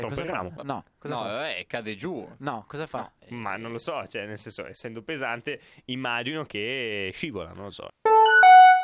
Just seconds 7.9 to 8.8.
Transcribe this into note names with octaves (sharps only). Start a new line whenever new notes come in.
A4
F#6
F#5